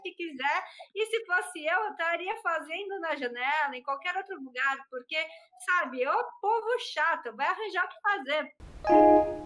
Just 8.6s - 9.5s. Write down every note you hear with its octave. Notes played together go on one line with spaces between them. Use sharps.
D#4 F4 G#4 D#5 G#5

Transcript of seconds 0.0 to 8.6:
o que quiser, e se fosse eu, eu estaria fazendo na janela, em qualquer outro lugar, porque, sabe, o povo chato, vai arranjar o que fazer.